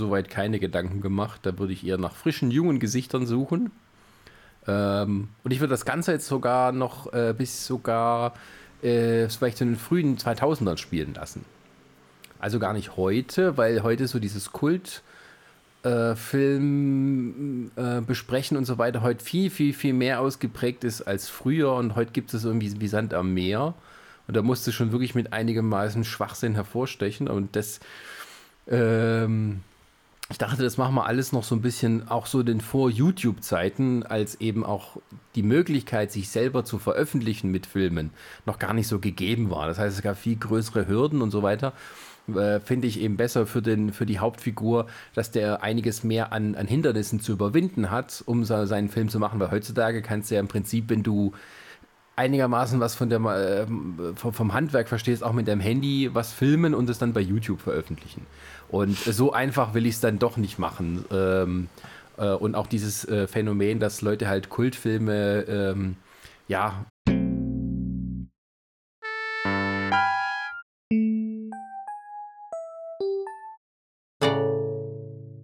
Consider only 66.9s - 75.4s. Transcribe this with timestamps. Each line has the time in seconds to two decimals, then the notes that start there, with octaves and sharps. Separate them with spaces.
67.07 B1 F#3 A3 C4
69.05 A4
69.45 G2
69.92 G5 G#5 B5 F6
70.91 A3
71.52 G5
71.87 G#5
72.52 E5
73.00 G4
73.27 A5
74.21 A2 C#3 D5 F#5 A#5